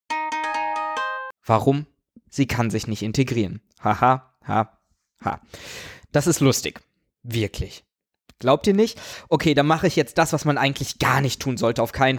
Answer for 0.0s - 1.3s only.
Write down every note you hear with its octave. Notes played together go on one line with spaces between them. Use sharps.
D#4
D#4
D#5 G#5
D#4
D#5
C5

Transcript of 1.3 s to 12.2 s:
Warum? Sie kann sich nicht integrieren. Haha, ha, ha. Das ist lustig. Wirklich. Glaubt ihr nicht? Okay, dann mache ich jetzt das, was man eigentlich gar nicht tun sollte, auf keinen